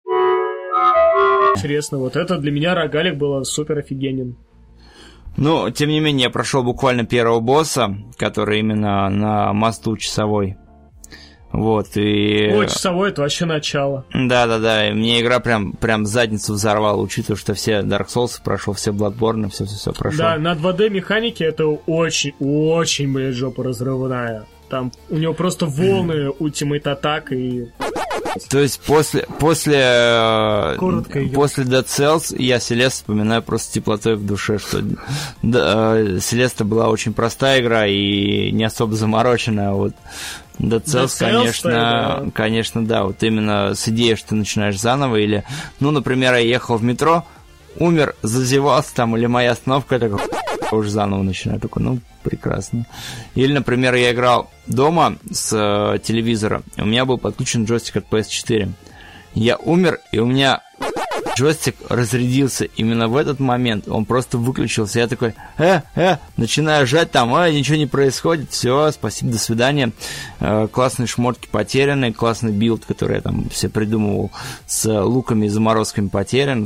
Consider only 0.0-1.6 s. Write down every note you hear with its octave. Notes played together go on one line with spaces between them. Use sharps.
F#4 G#4 A4 B5
C#5
F4 F#5 D#6 E6
E5
G4 C6 C#6 F6
D#5 C#6 D6